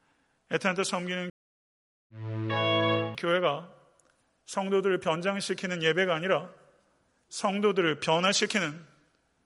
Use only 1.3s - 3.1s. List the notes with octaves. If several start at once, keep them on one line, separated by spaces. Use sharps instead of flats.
A2
E3 C#5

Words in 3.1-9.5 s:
교회가 성도들을 변장시키는 예배가 아니라 성도들을 변화시키는